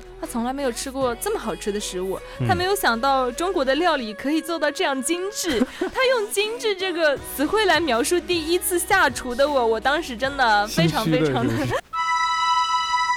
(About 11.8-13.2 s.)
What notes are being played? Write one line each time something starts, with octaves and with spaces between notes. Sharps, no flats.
B5 E6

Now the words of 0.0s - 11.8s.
他从来没有吃过这么好吃的食物，他没有想到中国的料理可以做到这样精致。他用“精致”这个词汇来描述第一次下厨的我，我当时真的非常非常的